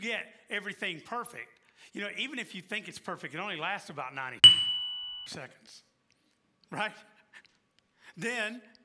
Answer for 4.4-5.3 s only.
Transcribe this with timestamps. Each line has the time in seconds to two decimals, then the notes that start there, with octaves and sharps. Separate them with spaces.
4.44 F#7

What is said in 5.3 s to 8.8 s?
seconds, right? Then